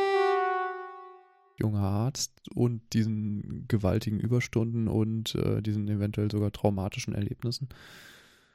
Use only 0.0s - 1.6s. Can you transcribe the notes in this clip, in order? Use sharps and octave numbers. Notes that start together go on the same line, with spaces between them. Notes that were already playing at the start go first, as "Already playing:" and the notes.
Already playing: G4
F#4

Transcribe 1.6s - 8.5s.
junger Arzt und diesen gewaltigen Überstunden und äh, diesen eventuell sogar traumatischen Erlebnissen.